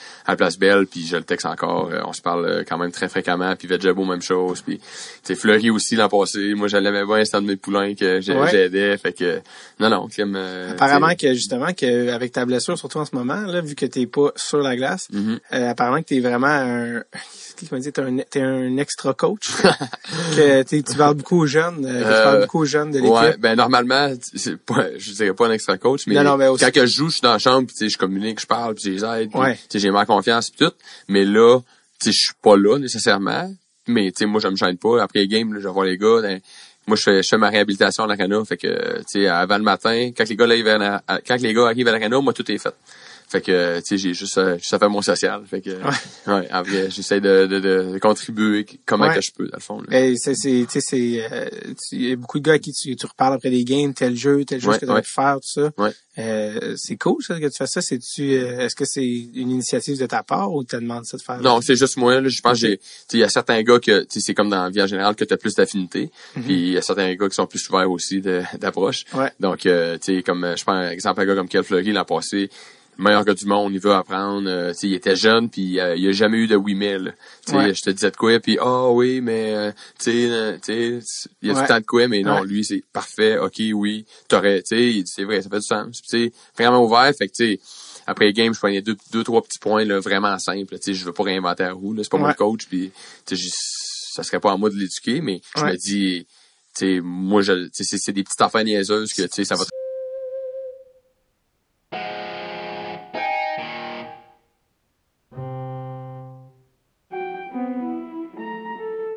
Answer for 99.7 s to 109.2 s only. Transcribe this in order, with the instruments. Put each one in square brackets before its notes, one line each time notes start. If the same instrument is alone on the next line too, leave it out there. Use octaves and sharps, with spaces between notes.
[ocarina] C5
[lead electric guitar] F3 G#3 [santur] F#5
[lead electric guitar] D#4 [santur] G5 G#5
[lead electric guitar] A#2 D#3
[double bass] C3
[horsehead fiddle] F#4 G5
B3 C4
E4
A3 A#5
A4